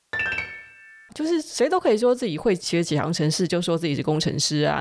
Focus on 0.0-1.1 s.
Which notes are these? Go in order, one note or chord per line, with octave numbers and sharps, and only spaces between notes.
A6
E7
G6
E7
C#7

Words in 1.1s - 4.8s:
就是谁都可以说自己会写几行程式，就说自己是工程师啊。